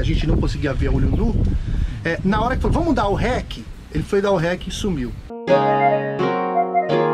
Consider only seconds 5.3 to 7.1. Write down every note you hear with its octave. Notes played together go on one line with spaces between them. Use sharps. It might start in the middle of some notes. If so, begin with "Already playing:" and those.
Already playing: A#3
C#3 G#3 D#4 G#4 C#5
D#5
F5
D#5
F#3 C4 F#4 A#4
F5
F5
D#5
D#3 A#3 F4 G#4 C#5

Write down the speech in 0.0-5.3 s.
a gente não conseguia ver a olho nu. É, na hora que falou, vamos dar o REC, ele foi dar o REC e sumiu.